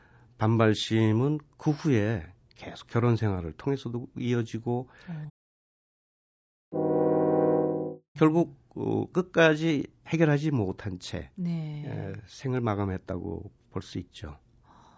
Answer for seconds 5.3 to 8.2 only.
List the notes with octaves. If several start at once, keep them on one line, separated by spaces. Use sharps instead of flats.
G2 D#3 C4 F#4 B4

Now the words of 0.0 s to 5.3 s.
반발심은 그 후에 계속 결혼 생활을 통해서도 이어지고 어.